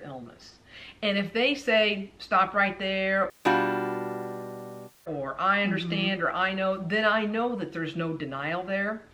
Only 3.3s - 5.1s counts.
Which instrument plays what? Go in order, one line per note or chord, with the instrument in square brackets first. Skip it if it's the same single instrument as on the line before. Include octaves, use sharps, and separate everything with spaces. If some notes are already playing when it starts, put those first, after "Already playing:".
[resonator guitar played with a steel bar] B2 G3 D4 F4 F#4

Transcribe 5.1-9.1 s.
or I mm-hmm. understand mm-hmm. or I know, then I know that there's no denial there